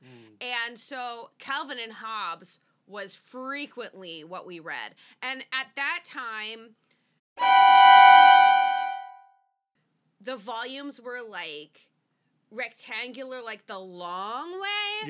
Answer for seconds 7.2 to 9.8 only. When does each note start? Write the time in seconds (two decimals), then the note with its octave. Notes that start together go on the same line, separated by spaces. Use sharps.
7.39 F#5 G5 B5